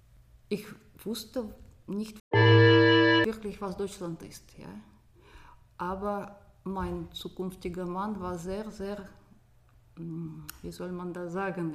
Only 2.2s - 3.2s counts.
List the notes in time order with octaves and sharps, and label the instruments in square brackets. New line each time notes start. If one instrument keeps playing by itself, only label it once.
[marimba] A2 [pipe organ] E4 D5 [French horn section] A#4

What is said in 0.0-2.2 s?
ich wusste nicht